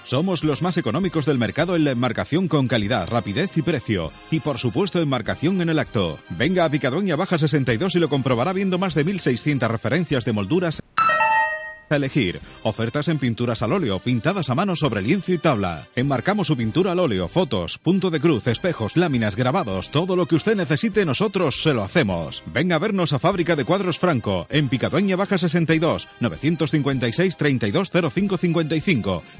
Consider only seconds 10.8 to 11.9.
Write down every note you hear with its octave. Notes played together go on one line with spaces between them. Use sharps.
E6
D#5
A5
D#5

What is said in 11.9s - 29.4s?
a elegir. Ofertas en pinturas al óleo, pintadas a mano sobre lienzo y tabla. Enmarcamos su pintura al óleo, fotos, punto de cruz, espejos, láminas, grabados, todo lo que usted necesite nosotros se lo hacemos. Venga a vernos a Fábrica de Cuadros Franco, en Picadoña Baja 62, 956 320555.